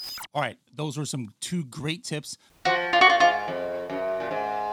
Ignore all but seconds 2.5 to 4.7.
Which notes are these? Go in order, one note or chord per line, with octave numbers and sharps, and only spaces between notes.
F3 F#4
A#2 F4
F#4
F4
G#2 F4
F2
F#2
A#2
G#2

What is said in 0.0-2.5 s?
All right. Those were some two great tips.